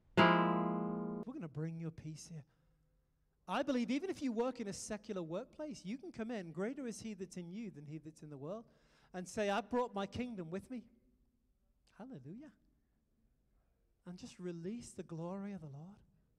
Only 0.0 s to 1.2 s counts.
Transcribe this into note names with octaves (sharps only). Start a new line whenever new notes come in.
F3 G#3 A#3 E4